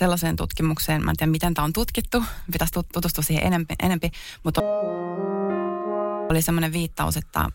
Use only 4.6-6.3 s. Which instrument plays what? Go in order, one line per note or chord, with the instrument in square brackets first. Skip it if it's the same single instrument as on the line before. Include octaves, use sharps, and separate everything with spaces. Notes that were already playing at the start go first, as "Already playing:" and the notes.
Already playing: [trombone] G#3 [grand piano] D#5
[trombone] F3
G3
[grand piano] F4
[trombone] G#3